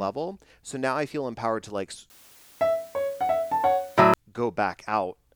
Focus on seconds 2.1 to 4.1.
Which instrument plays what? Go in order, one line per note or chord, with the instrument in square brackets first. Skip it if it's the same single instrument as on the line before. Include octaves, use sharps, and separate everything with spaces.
[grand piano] E5
C#5
F#5
E5
A5
C#5 F#5
[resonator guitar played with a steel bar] A2 F#3 [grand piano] E5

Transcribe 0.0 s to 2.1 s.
level so now i feel empowered to like